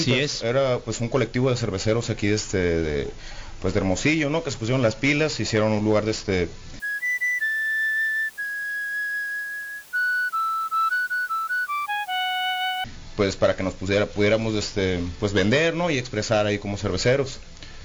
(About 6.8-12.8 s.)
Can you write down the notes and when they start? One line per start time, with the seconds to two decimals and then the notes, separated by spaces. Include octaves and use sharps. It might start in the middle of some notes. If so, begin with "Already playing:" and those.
6.82 G#6
7.02 B6
7.21 B6
7.41 A6
8.38 G#6
9.93 F#6
10.33 E6
10.71 E6
10.91 F#6
11.10 F#6
11.29 E6
11.49 F#6
11.68 D6
11.88 G#5
12.07 F#5